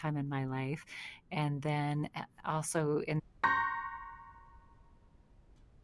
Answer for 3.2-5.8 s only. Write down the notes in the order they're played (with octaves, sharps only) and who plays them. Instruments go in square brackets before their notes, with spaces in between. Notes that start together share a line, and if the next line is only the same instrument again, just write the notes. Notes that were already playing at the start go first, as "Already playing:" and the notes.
[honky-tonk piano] A#5 C6 C#6 F#6 G6 A#6